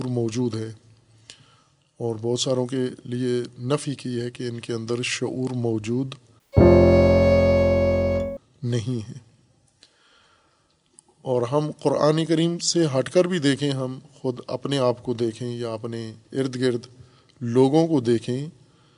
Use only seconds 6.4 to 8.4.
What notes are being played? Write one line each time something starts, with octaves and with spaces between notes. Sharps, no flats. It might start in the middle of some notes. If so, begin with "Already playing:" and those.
F1 F3 C#5